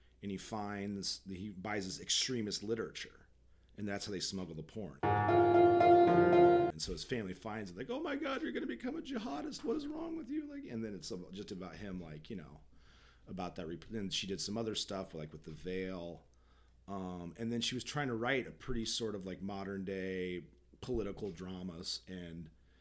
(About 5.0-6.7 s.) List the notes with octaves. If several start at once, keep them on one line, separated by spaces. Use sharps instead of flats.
G#2
F4
F4
F4
F3
F4